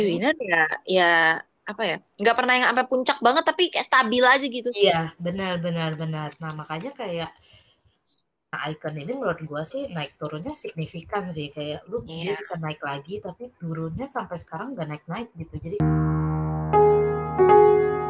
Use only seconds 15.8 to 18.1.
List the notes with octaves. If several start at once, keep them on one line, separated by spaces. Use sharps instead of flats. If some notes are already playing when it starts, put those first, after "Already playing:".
Already playing: D#2 D#3
G#4
F#4
G#4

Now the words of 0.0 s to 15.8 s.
Mm, winner ya ya apa ya nggak pernah yang sampai puncak banget tapi kayak stabil aja gitu. iya benar benar benar nah makanya kayak nah, icon ini menurut gue sih naik turunnya signifikan sih kayak lu dia Iya. bisa naik lagi tapi turunnya sampai sekarang nggak naik naik gitu jadi